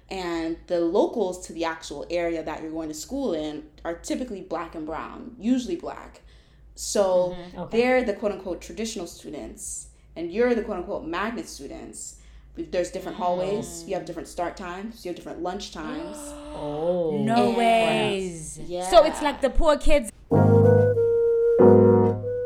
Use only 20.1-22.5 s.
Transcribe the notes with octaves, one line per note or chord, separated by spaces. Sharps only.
G#1 G#2 D#3 A#3 A#4
B4
A#4
G#2 F#3 B3
B4